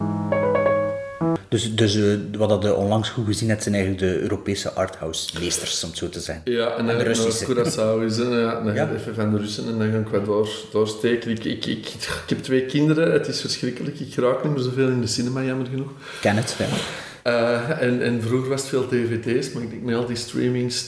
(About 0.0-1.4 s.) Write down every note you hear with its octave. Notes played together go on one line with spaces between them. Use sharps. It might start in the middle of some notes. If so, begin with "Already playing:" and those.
Already playing: G#2 E3 G#3
C#5
B4
C#5
C#5
E3